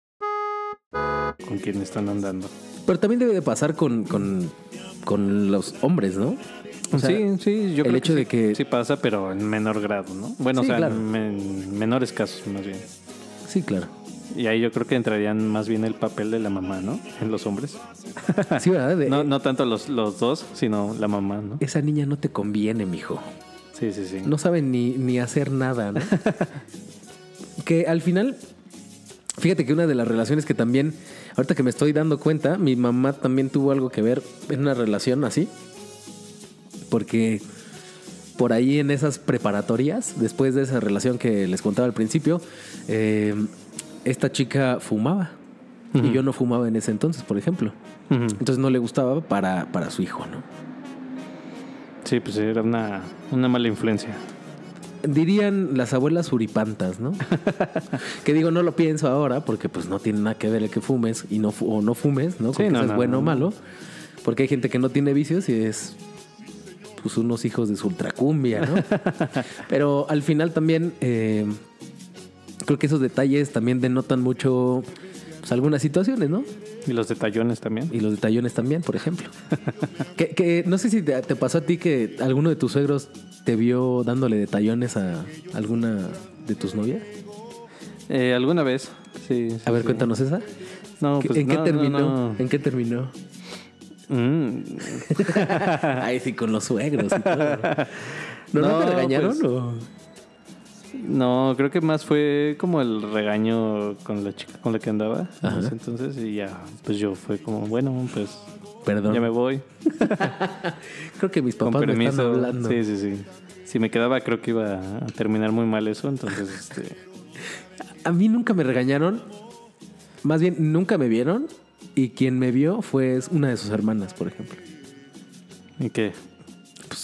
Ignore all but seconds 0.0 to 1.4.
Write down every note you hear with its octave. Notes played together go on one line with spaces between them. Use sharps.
G#4
D2 G#4 B4